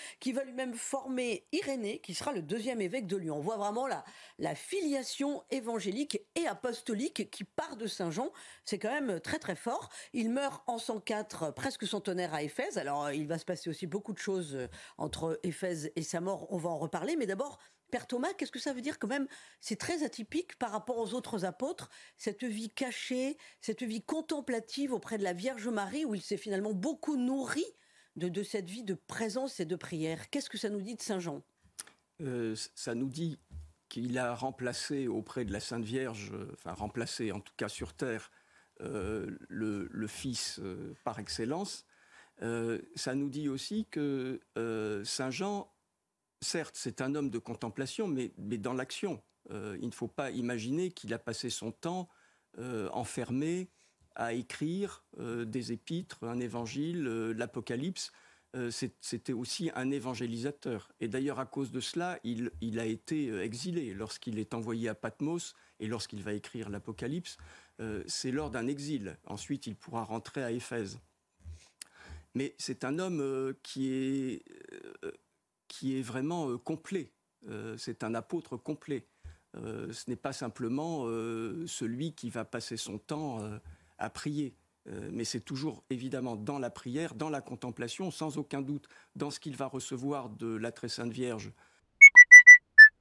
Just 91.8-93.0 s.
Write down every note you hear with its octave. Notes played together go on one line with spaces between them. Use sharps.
C#7
B6
B6
B6
A6